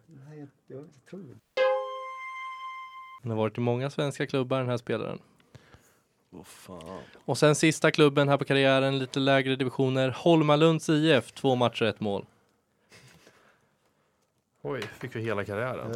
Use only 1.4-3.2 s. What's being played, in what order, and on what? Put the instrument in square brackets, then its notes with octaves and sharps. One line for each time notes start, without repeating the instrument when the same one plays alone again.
[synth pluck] G#4 C5 [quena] C6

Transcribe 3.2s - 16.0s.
Han har varit i många svenska klubbar den här spelaren. Vad fan. Och sen sista klubben här på karriären, lite lägre divisioner. Holmalunds IF, 2 matcher, 1 mål. Oj, fick vi hela karriären.